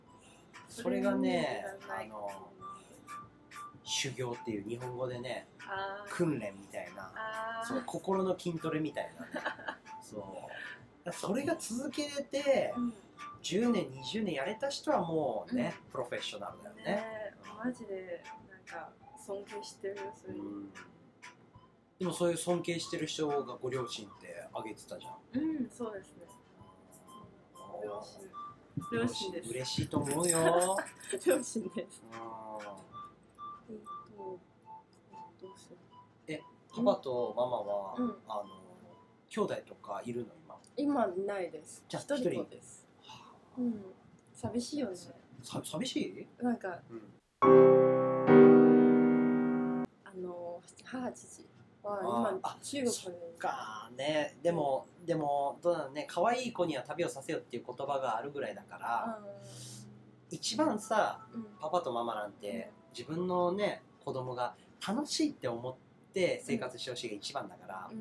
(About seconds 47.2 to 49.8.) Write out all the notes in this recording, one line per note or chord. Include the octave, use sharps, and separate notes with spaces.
C3 E3 G3 C4 C#6
D#3 G3 B3